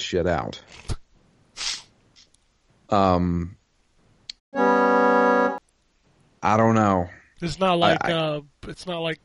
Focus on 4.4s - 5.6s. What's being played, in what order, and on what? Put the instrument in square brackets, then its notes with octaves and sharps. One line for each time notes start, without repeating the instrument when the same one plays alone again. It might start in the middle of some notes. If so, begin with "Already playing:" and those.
[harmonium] G3 B3 C#4 C#5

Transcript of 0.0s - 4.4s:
shit out. Um,